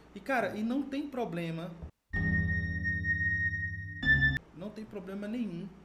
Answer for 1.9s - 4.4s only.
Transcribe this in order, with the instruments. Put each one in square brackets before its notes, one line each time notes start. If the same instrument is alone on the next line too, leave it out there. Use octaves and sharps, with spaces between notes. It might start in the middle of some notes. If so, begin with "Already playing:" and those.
[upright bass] E2 G2 [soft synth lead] A#6
[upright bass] C#2 C4 [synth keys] A6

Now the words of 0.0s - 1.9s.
E cara, e não tem problema,